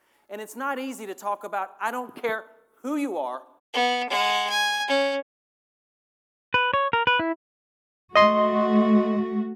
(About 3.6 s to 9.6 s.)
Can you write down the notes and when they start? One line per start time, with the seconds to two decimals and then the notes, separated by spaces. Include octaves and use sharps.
3.74 B3
4.09 G#3 F#5
4.49 G#5
4.88 C#4
6.54 B4
6.74 C#5
6.93 A#4
7.07 B4
7.19 E4
8.16 A3 F#4 D#5 C6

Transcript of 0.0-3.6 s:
And it's not easy to talk about, I don't care who you are,